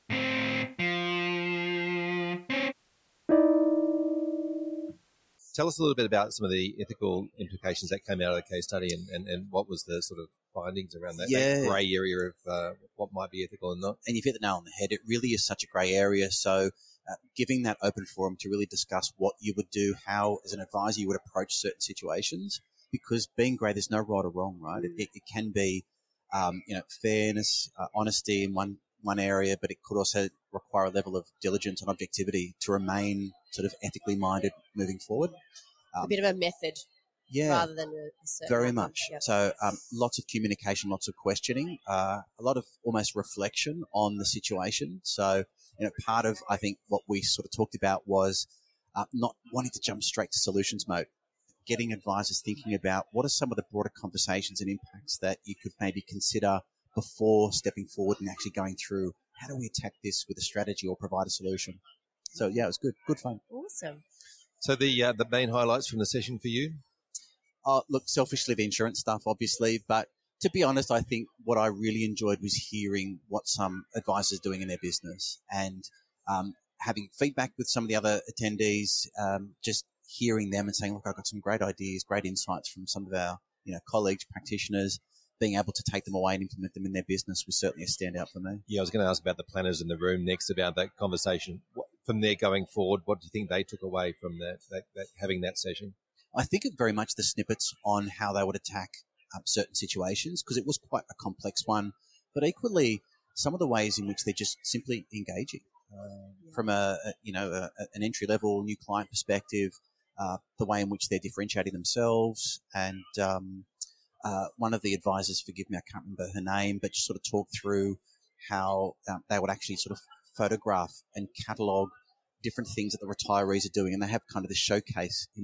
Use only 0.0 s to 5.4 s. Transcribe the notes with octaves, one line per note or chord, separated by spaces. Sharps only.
A2 C4
F3
C4 C#4
D#4 E4 D5 D#5